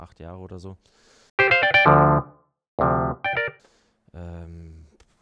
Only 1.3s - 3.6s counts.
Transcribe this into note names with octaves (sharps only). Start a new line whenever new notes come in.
G4 C5
C5 F5
D5 G5
D5 G5
D2 D3 F3
D2 C3 F3
D5 G5
A#4 D5